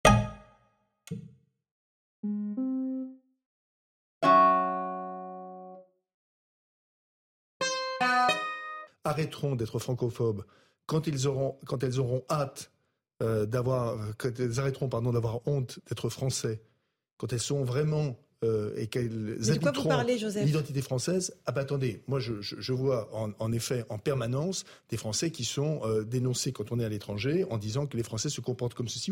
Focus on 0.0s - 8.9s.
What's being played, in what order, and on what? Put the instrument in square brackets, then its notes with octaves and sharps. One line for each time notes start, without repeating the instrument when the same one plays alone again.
[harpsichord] D#5 G#5
[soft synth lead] G#3
C4
[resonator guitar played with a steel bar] F#3 C#4 E5
[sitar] C5
B3
D#5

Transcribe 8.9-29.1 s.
arrêteront d'être francophobes, quand ils auront, quand elles auront hâte euh, d'avoir, quand elles arrêteront pardon d'avoir honte d'être français, quand elles sont vraiment euh, et qu'elles habiteront parlez, Joseph l'identité française, ah ben attendez, moi je, je, je vois en, en effet en permanence des Français qui sont euh, dénoncés quand on est à l'étranger en disant que les Français se comportent comme ceci